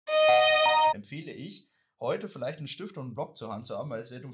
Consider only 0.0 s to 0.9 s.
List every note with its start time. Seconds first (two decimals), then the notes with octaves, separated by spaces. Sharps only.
0.10 D#5
0.29 F#5
0.66 A#5